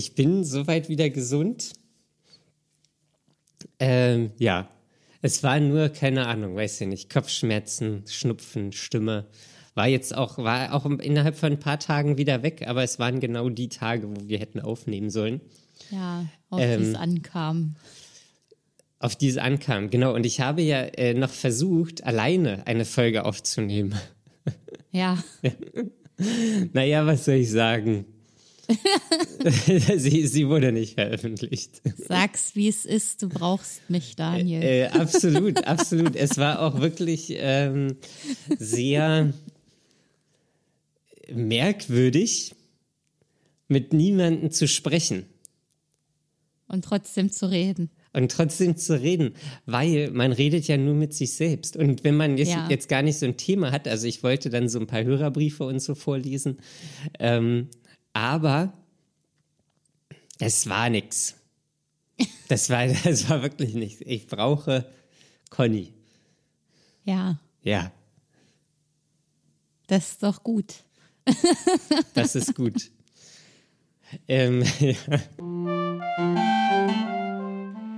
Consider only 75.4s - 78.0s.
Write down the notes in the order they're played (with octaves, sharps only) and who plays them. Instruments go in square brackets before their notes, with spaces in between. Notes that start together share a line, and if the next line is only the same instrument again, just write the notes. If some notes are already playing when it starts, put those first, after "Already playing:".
Already playing: [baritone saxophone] F3
[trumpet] D5
F5
[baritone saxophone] F3
[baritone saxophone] A3 [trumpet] G5
[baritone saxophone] G3
A3
[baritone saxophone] G3 [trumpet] F5
[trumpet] C5
[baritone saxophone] A3